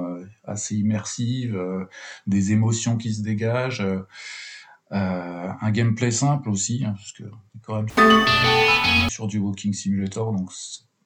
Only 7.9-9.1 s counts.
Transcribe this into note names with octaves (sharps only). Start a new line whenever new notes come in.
A3 G4 D#6 A6
G1 C#6 F#7
B1 F#2 B2 D4
B3 A4 G5 A5
G#5 B5 E6
F2 A#3 C#4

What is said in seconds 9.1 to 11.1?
sur du Walking Simulator, donc